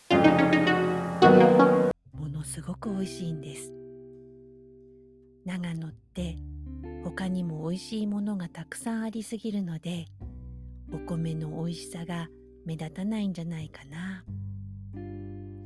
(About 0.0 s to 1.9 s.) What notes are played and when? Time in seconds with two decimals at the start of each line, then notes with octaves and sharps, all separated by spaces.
0.10 F1 F2 C#3 G#3 F4
0.24 D#4
0.38 C#4
0.53 D#4
0.67 F#4
1.22 D#2 D#3 F#3 B3 D#4 F#4
1.40 A#3
1.59 C#4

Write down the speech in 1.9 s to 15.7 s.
ものすごく美味しいんです。長野って他にも美味しいものがたくさんありすぎるのでお米の美味しさが目立たないんじゃないかな。